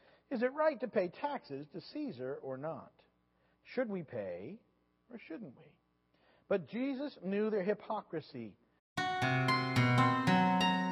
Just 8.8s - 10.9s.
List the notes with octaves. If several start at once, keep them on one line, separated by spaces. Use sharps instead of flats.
F#4
C3
C6
B2
C4
F#3
A#5